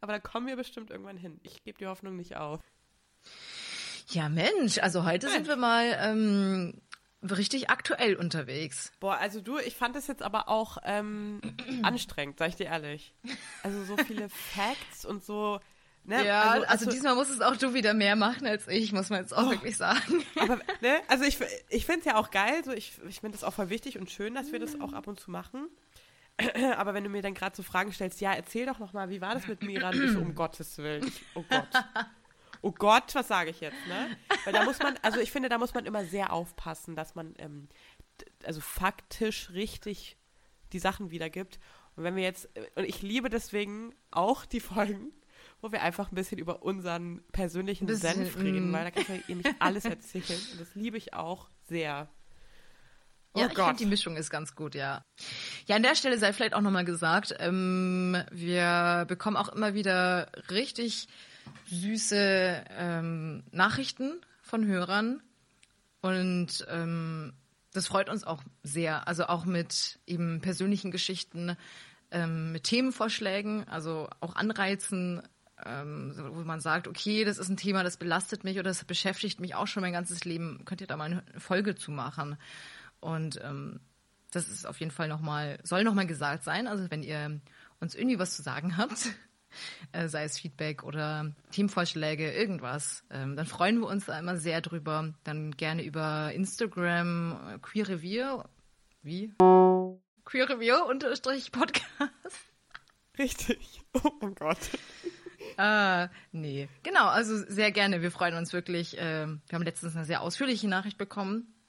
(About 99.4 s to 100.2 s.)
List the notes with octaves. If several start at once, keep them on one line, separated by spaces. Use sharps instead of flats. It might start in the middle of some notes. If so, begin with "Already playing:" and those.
Already playing: F#3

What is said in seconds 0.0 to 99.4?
Aber da kommen wir bestimmt irgendwann hin. Ich gebe die Hoffnung nicht auf. Ja, Mensch, also heute sind wir mal ähm, richtig aktuell unterwegs. Boah, also du, ich fand das jetzt aber auch ähm, anstrengend, sag ich dir ehrlich. Also so viele Facts und so. Ne? Ja, also, diesmal muss es auch du wieder mehr machen als ich, muss man jetzt auch wirklich sagen. Aber, ne, also ich, ich finde es ja auch geil, so ich, ich finde es auch voll wichtig und schön, dass wir das auch ab und zu machen. Aber wenn du mir dann gerade so Fragen stellst, ja, erzähl doch noch mal, wie war das mit Miran? Ich um Gottes Willen. Oh Gott. Oh Gott, was sage ich jetzt, ne? Weil da muss man, also ich finde, da muss man immer sehr aufpassen, dass man ähm, also faktisch richtig die Sachen wiedergibt. Und wenn wir jetzt, und ich liebe deswegen auch die Folgen, wo wir einfach ein bisschen über unseren persönlichen bisschen, Senf reden, mm. weil da kannst du ihr nicht alles erzählen. Und das liebe ich auch sehr. Oh ja, Gott. ich finde, die Mischung ist ganz gut, ja. Ja, an der Stelle sei vielleicht auch nochmal gesagt, ähm, wir bekommen auch immer wieder richtig süße ähm, Nachrichten von Hörern. Und ähm, das freut uns auch sehr. Also auch mit eben persönlichen Geschichten, ähm, mit Themenvorschlägen, also auch Anreizen, ähm, wo man sagt, okay, das ist ein Thema, das belastet mich oder das beschäftigt mich auch schon mein ganzes Leben. Könnt ihr da mal eine Folge zu machen? Und ähm, das ist auf jeden Fall nochmal, soll nochmal gesagt sein. Also wenn ihr uns irgendwie was zu sagen habt, äh, sei es Feedback oder Teamvorschläge, irgendwas, ähm, dann freuen wir uns da immer sehr drüber. Dann gerne über Instagram, äh, Queer Review, wie?